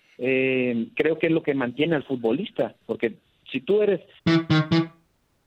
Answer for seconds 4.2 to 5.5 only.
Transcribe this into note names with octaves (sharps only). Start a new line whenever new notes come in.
E3
D#3
E3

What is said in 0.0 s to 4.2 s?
eh, creo que es lo que mantiene al futbolista, porque si tú eres